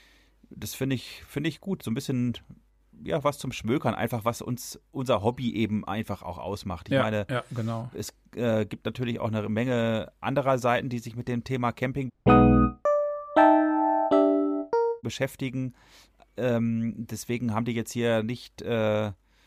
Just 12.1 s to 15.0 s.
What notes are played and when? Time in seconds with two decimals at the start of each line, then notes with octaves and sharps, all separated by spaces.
12.26 B1 G#3 B3 D#4 F#5 D#6
12.85 D5
13.36 D#4 E5 G5 A5
14.11 D4 G4 E5
14.73 A#4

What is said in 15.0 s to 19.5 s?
beschäftigen. Ähm, deswegen haben die jetzt hier nicht äh,